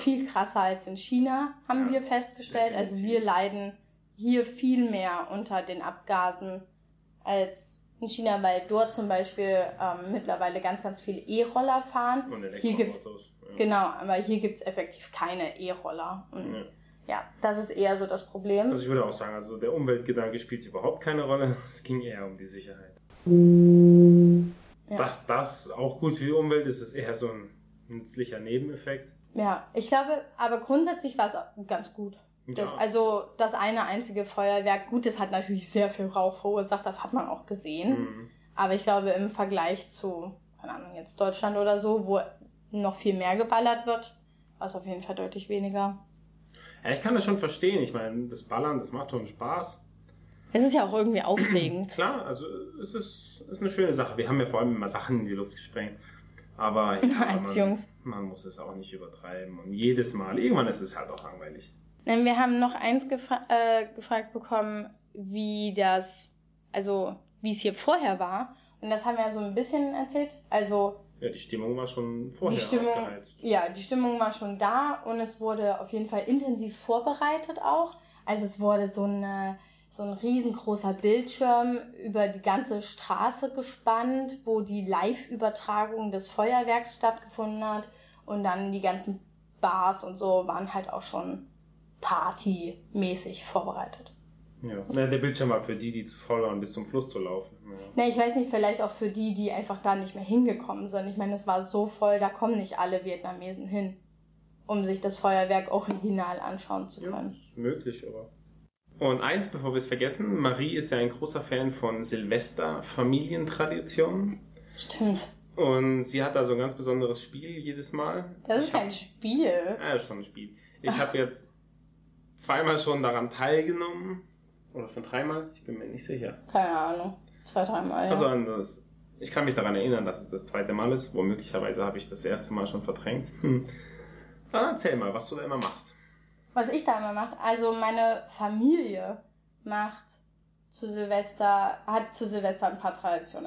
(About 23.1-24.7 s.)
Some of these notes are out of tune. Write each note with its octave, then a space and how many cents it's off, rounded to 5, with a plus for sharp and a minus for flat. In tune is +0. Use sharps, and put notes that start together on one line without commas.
F3 -10